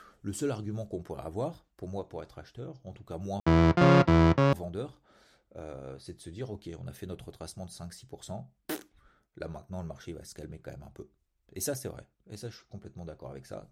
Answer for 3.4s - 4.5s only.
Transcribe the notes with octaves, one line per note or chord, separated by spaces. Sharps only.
E2
C#3 F3
E2
C#3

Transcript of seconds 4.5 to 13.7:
vendeur, euh, c'est de se dire, ok, on a fait notre retracement de 5-6%, là maintenant le marché va se calmer quand même un peu. Et ça c'est vrai, et ça je suis complètement d'accord avec ça.